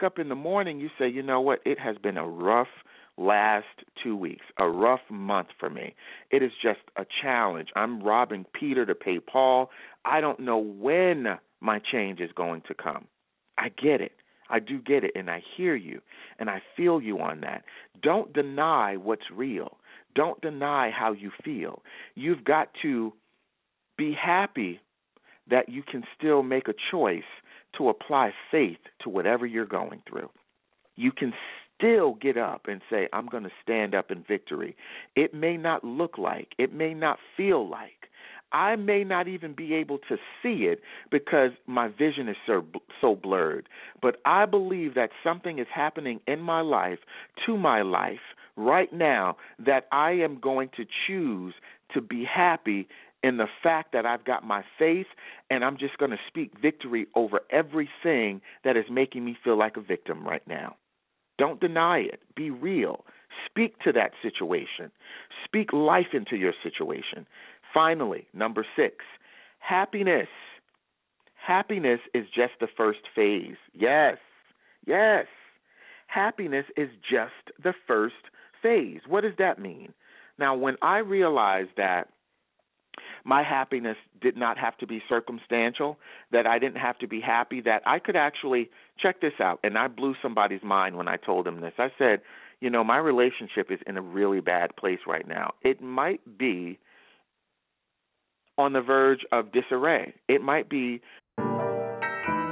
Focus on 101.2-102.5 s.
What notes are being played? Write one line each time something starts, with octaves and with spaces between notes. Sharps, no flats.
A#2 D3 G3
G4 A#4 D5 E5
E6 G6 A#6 B6 C#7 E7
E3 D#4 B5 F#6 D7 E7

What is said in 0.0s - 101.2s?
up in the morning you say, you know what, it has been a rough last two weeks, a rough month for me. It is just a challenge. I'm robbing Peter to pay Paul. I don't know when my change is going to come. I get it. I do get it, and I hear you, and I feel you on that. Don't deny what's real. Don't deny how you feel. You've got to be happy that you can still make a choice to apply faith to whatever you're going through. You can still get up and say, I'm going to stand up in victory. It may not look like, it may not feel like. I may not even be able to see it because my vision is so so blurred. But I believe that something is happening in my life, to my life right now that I am going to choose to be happy in the fact that I've got my faith and I'm just going to speak victory over everything that is making me feel like a victim right now. Don't deny it. Be real. Speak to that situation. Speak life into your situation. Finally, number six, happiness. Happiness is just the first phase. Yes, yes. Happiness is just the first phase. What does that mean? Now, when I realized that my happiness did not have to be circumstantial, that I didn't have to be happy, that I could actually check this out. And I blew somebody's mind when I told them this. I said, you know, my relationship is in a really bad place right now. It might be on the verge of disarray, it might be